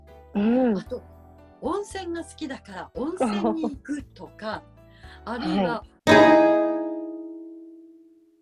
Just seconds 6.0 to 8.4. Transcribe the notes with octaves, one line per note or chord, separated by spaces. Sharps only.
D#4 E4 G#4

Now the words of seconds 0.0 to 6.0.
うん。あと温泉が好きだから温泉に行くとかあるいは、は